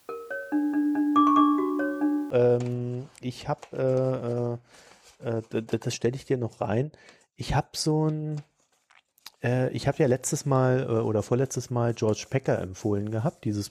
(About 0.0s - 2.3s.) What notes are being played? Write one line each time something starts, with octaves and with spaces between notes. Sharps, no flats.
A#4
C#5
D4
D4
D4
D4 D6
C#6
D4 D6
F#4
C#5
D4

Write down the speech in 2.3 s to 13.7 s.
Ähm, ich habe, äh, äh, äh das stelle ich dir noch rein. Ich habe so ein, äh, ich habe ja letztes Mal äh, oder vorletztes Mal George Pecker empfohlen gehabt, dieses